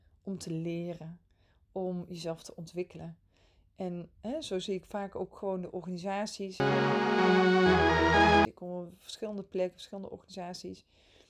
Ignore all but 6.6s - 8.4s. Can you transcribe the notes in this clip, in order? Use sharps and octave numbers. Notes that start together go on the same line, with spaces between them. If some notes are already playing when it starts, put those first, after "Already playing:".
Already playing: C#3 G#3 F#4
A#3
F#3
E2 G#4
A#4
G#3 G#5